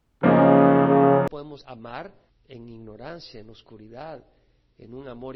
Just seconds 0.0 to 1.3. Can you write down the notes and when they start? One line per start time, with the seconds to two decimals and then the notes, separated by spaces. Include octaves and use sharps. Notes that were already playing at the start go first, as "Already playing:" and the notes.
0.23 F#2 C#3 F3 A#3 D#4
0.87 C#3